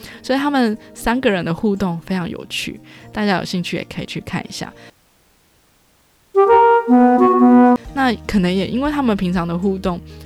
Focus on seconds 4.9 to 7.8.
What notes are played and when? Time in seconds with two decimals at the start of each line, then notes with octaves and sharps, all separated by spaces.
6.35 G4
6.48 A#4
6.89 B3
7.19 F#4
7.40 B3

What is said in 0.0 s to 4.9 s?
所以他们三个人的互动非常有趣。大家有兴趣也可以去看一下。